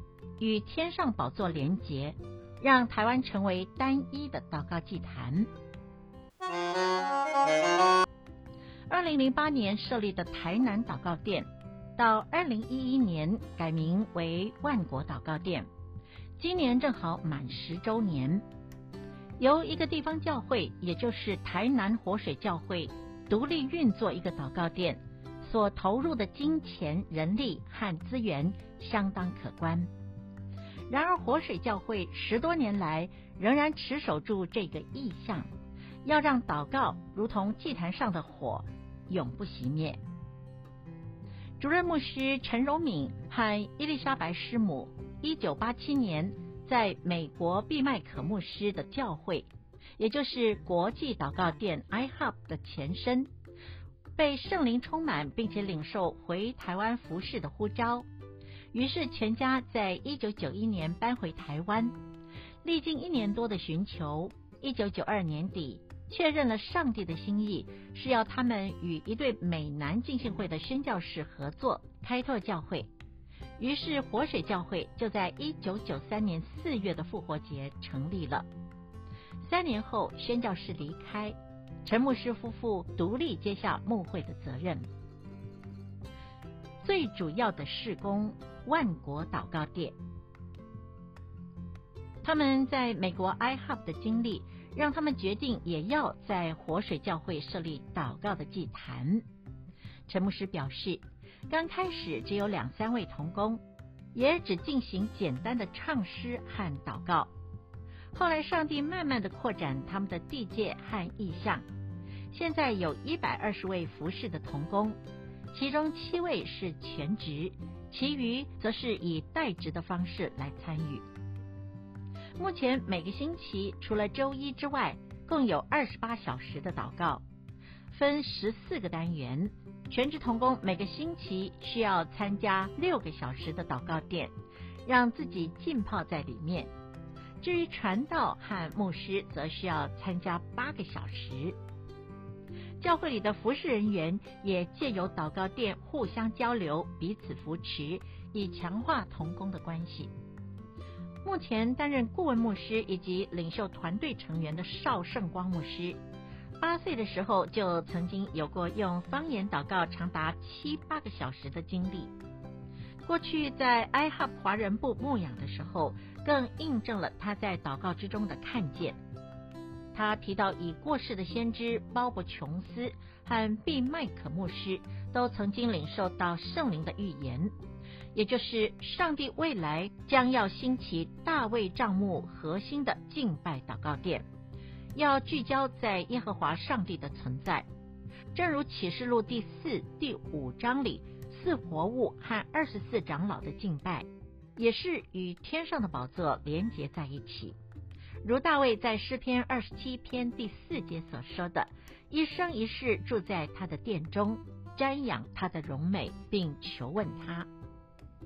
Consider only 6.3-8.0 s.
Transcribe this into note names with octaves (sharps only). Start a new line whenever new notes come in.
F#4
F3 F4
F#3 F#4
C#4
C#4
D#4
C#4
D#3 D#4
F3 F4
F#3 F#4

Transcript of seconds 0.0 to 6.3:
与天上宝座连结，让台湾成为单一的祷告祭坛。